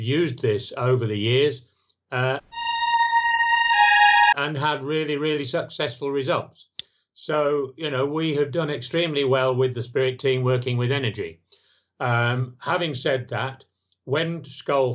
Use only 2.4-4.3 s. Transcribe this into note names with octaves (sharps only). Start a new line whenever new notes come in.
A#5
G#5